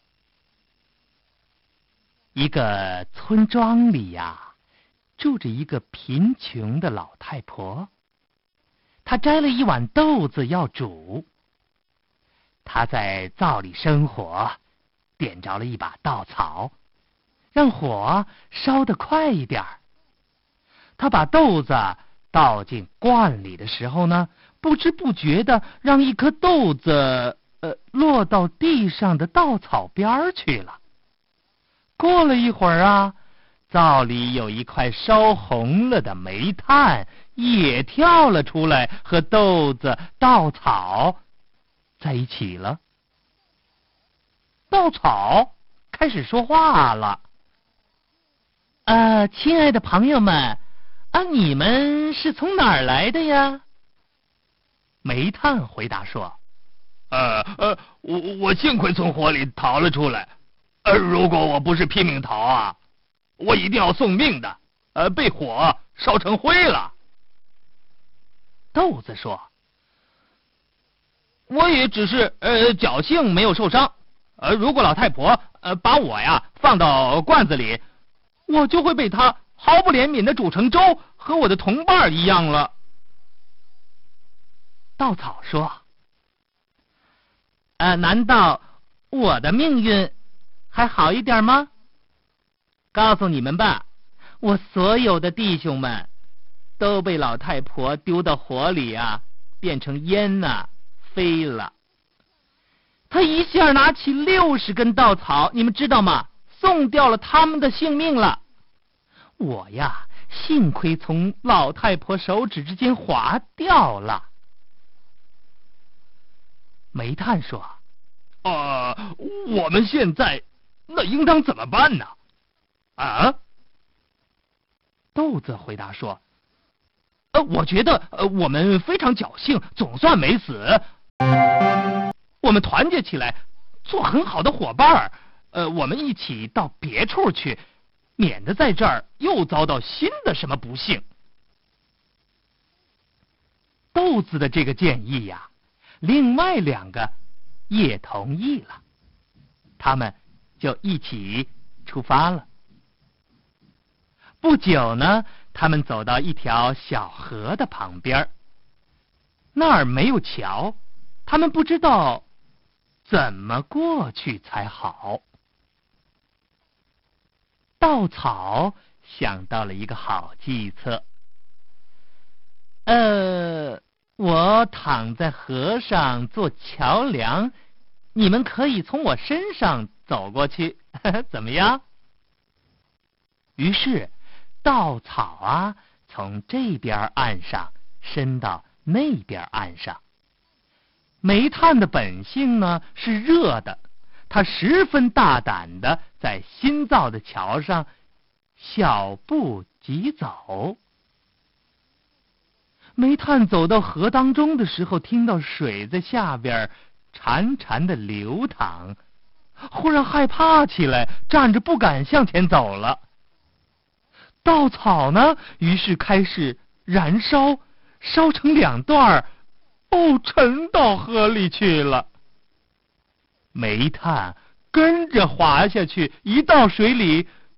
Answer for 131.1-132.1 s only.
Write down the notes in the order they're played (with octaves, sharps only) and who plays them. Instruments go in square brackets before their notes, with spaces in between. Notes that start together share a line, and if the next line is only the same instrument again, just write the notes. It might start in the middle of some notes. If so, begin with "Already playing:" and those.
[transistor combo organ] C3 [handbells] G5
[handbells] F5
G5
[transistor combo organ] G3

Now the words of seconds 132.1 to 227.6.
我们团结起来，做很好的伙伴儿。呃，我们一起到别处去，免得在这儿又遭到新的什么不幸。”豆子的这个建议呀，另外两个也同意了，他们就一起。出发了。不久呢，他们走到一条小河的旁边那儿没有桥，他们不知道怎么过去才好。稻草想到了一个好计策。呃，我躺在河上做桥梁，你们可以从我身上走过去。怎么样？于是，稻草啊，从这边岸上伸到那边岸上。煤炭的本性呢是热的，它十分大胆的在新造的桥上小步疾走。煤炭走到河当中的时候，听到水在下边潺潺的流淌。忽然害怕起来，站着不敢向前走了。稻草呢，于是开始燃烧，烧成两段，哦，沉到河里去了。煤炭跟着滑下去，一到水里，